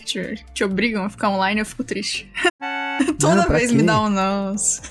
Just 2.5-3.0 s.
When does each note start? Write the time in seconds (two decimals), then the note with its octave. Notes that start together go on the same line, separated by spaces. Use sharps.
2.61 C#4 F#5 A5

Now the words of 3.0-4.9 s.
toda vez quê? me dá um nossa.